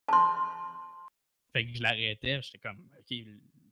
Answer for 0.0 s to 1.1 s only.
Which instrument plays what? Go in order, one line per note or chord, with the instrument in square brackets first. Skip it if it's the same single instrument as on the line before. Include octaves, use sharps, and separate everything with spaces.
[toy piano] A5 C6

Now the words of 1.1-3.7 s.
fait que je l'arrêtais, j'étais comme, OK,